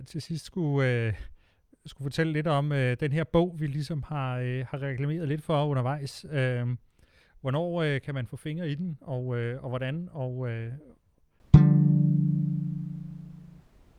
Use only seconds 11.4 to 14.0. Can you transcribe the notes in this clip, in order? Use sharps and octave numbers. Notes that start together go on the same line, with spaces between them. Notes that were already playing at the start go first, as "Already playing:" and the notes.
D3 F3 G3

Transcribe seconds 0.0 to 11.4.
til sidst skulle, øh, skulle fortælle lidt om øh, den her bog, vi ligesom har, øh, har reklameret lidt for undervejs. Øh, Hvornår øh, kan man få fingre i den, og, øh, og hvordan, og øh,